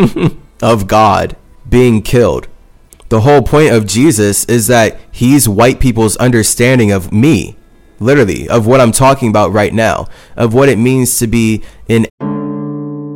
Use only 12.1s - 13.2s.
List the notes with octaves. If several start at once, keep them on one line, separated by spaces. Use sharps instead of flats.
D3 G#3 C#4 D4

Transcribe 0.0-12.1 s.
of God being killed. The whole point of Jesus is that he's white people's understanding of me, literally, of what I'm talking about right now, of what it means to be an